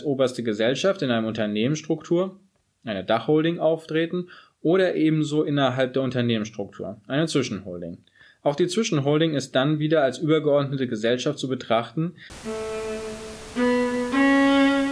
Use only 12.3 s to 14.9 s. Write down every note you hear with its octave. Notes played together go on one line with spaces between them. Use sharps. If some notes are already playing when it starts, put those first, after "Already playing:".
A3
B3
C#4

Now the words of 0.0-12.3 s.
oberste Gesellschaft in einer Unternehmensstruktur, eine Dachholding auftreten, oder ebenso innerhalb der Unternehmensstruktur, eine Zwischenholding. Auch die Zwischenholding ist dann wieder als übergeordnete Gesellschaft zu betrachten,